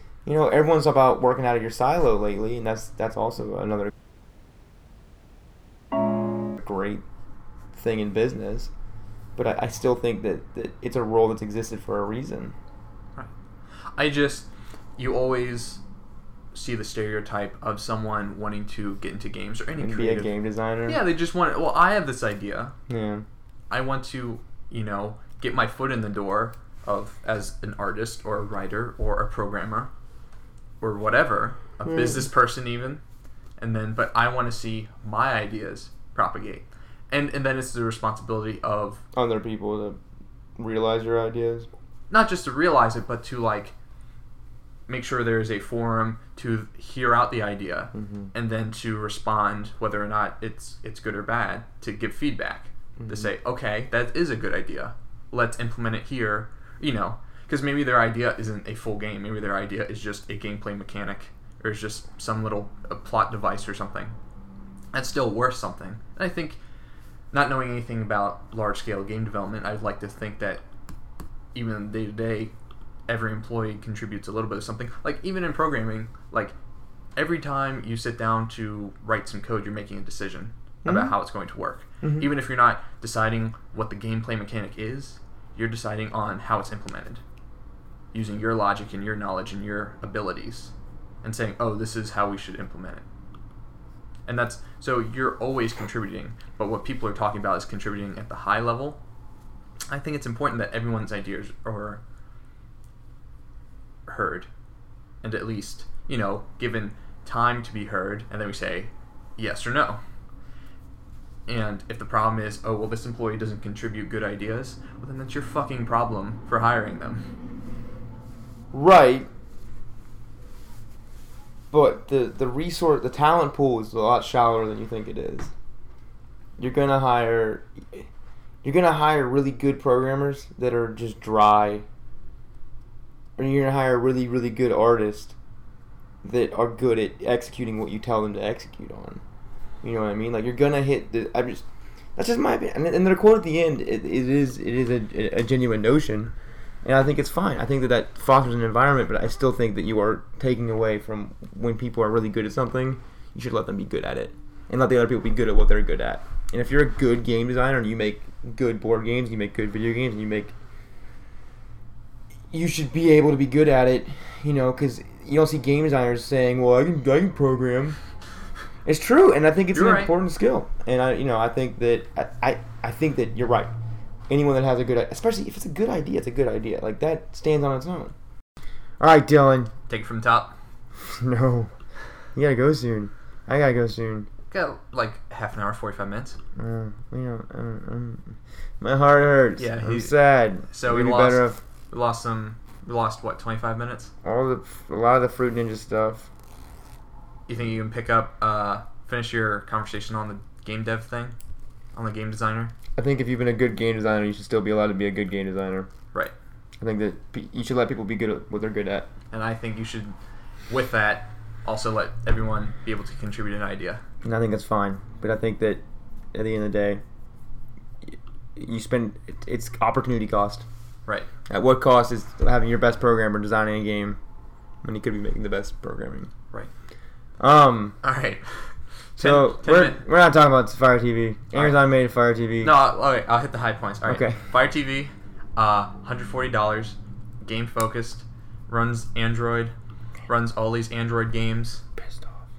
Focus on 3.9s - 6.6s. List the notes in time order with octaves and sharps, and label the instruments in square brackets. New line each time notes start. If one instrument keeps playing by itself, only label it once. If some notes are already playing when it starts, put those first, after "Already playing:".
[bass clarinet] A#2 [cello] G#3 [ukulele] C#4 E5 A#5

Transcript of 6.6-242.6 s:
great thing in business. But I, I still think that, that it's a role that's existed for a reason. I just you always see the stereotype of someone wanting to get into games or any And be a creative. game designer. Yeah, they just want. Well, I have this idea. Yeah. I want to, you know, get my foot in the door of as an artist or a writer or a programmer or whatever, a Hmm. business person even. And then but I want to see my ideas propagate. And and then it's the responsibility of Other people to realize your ideas. not just to realize it but to like make sure there is a forum to hear out the idea Mhm. and then to respond whether or not it's it's good or bad to give feedback to Mhm. say okay that is a good idea. Let's implement it here you know? Because maybe their idea isn't a full game. Maybe their idea is just a gameplay mechanic or is just some little a plot device or something. That's still worth something. And i think not knowing anything about large scale game development i'd like to think that even day to day every employee contributes a little bit of something like even in programming like every time you sit down to write some code you're making a decision about Mhm. how it's going to work Mhm. even if you're not deciding what the gameplay mechanic is you're deciding on how it's implemented using your logic and your knowledge and your abilities and saying oh this is how we should implement it and that's so you're always contributing but what people are talking about is contributing at the high level i think it's important that everyone's ideas are heard and at least you know given time to be heard and then we say yes or no and if the problem is oh well this employee doesn't contribute good ideas well then that's your fucking problem for hiring them Right. But the the resource, the talent pool is a lot shallower than you think it is. You're gonna hire, you're gonna hire really good programmers that are just dry, or you're gonna hire really really good artists that are good at executing what you tell them to execute on. You know what I mean? Like you're gonna hit the. I just that's just my opinion. And, and the quote at the end, it, it is it is a, a genuine notion, and I think it's fine. I think that that fosters an environment, but I still think that you are taking away from when people are really good at something. You should let them be good at it, and let the other people be good at what they're good at. And if you're a good game designer and you make good board games, you make good video games, and you make you should be able to be good at it. You know, because you don't see game designers saying, "Well, I can I can program." It's true, and I think it's You're an right. important skill. And I, you know, I think that I, I, I think that you're right. Anyone that has a good, especially if it's a good idea, it's a good idea. Like that stands on its own. All right, Dylan. Take it from the top. No, you gotta go soon. I gotta go soon. Got like half an hour, forty five minutes. Uh, you know, uh, um, my heart hurts. Yeah, I'm sad. so we lost- better off We lost some. We lost what twenty five minutes. all the a lot of the fruit ninja stuff. You think you can pick up, uh, finish your conversation on the game dev thing, on the game designer? I think if you've been a good game designer, you should still be allowed to be a good game designer. Right. I think that you should let people be good at what they're good at. And I think you should, with that, also let everyone be able to contribute an idea. And I think that's fine. But I think that at the end of the day, you spend it's opportunity cost. Right. At what cost is having your best programmer designing a game when he could be making the best programming? Right. Um. All right. So 10 we're, we're not talking about Fire TV. Amazon Alright. on made Fire TV. No, I'll- okay, I'll hit the high points. All right. Okay. Fire TV, uh, $140, game focused, runs Android, runs all these Android games, Pissed off.